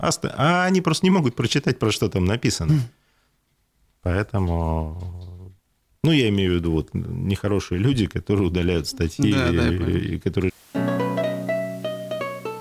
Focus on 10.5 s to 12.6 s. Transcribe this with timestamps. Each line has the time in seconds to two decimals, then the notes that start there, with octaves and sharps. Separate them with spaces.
10.75 B2 F#3 A3 C#4
10.88 C#5
11.00 B4
11.17 E5
11.24 D#5
11.49 E5
11.84 D#5
12.11 D#5
12.21 C#5
12.45 A4